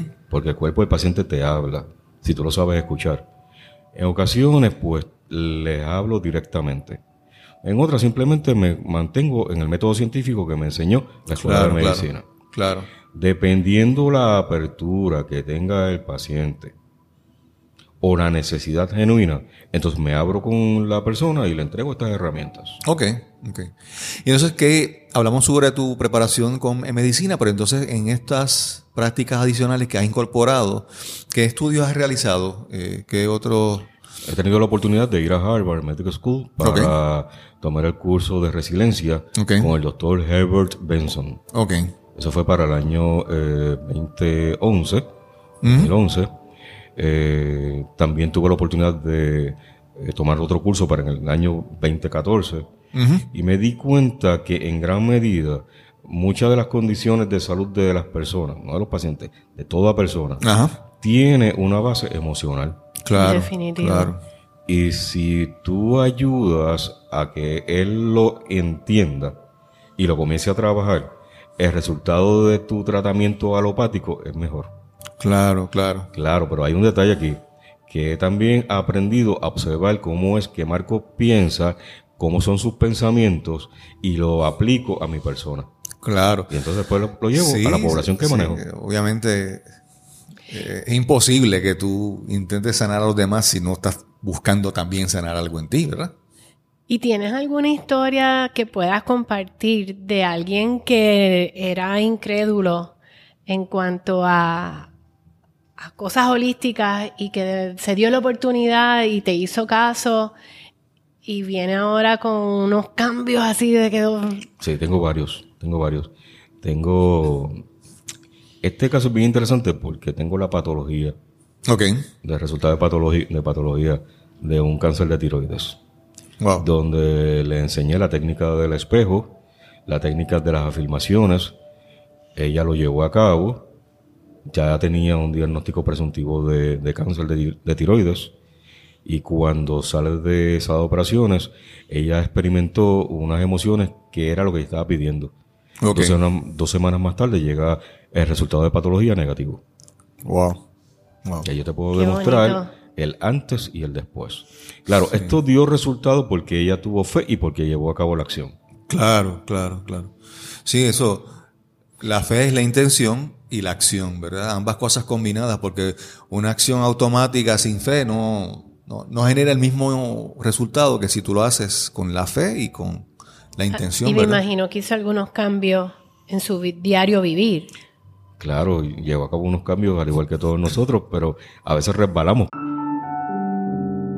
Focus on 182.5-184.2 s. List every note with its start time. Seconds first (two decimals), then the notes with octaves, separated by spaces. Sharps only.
182.53 D3 E6
182.78 A5
182.91 D3
183.03 F#5
183.29 G3
183.66 F#1